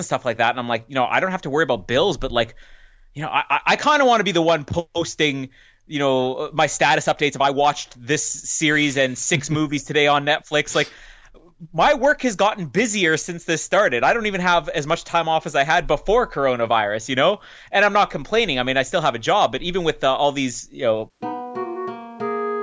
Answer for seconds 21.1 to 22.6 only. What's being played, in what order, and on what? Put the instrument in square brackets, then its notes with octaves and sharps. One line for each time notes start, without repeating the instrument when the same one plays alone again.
[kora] B3 [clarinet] D#4
[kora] A#3 [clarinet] F#4
[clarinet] F4
F#4
[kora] A#3
[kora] A#3 [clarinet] G#4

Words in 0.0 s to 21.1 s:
and stuff like that. And I'm like, you know, I don't have to worry about bills, but like, you know, I I- I kind of want to be the one posting. You know my status updates if I watched this series and six movies today on Netflix. Like my work has gotten busier since this started. I don't even have as much time off as I had before coronavirus, you know? And I'm not complaining. I mean, I still have a job, but even with uh, all these, you know,